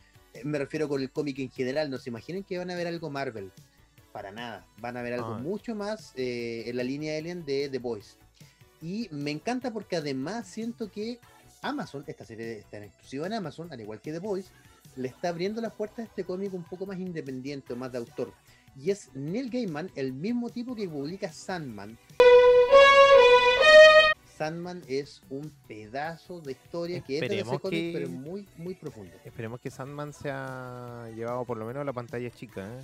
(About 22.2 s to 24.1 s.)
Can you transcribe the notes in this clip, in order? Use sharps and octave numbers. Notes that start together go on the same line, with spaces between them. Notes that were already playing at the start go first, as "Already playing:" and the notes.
Already playing: B4
C#5
B4
D#5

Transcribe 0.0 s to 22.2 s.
Me refiero con el cómic en general, no se imaginen que van a ver algo Marvel, para nada, van a ver algo Ah. mucho más eh, en la línea Alien de The Boys. Y me encanta porque además siento que Amazon, esta serie está en exclusiva en Amazon, al igual que The Boys, le está abriendo las puertas a este cómic un poco más independiente o más de autor. Y es Neil Gaiman, el mismo tipo que publica Sandman.